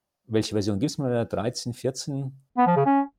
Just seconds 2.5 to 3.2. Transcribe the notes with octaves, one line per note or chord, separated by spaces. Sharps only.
B3
F3
C#3
C#4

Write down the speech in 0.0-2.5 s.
Welche Version gibt es mir? 13, 14?